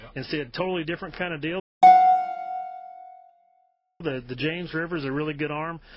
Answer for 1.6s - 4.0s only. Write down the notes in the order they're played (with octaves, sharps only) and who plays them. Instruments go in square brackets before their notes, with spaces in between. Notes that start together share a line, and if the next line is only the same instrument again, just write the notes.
[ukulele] F5 F#5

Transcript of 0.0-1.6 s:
and see a totally different kind of deal.